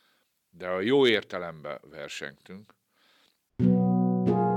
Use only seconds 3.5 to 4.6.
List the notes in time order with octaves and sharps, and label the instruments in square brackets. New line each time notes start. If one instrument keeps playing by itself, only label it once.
[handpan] B2 F#3 B3
B2 A#3 F4 G#4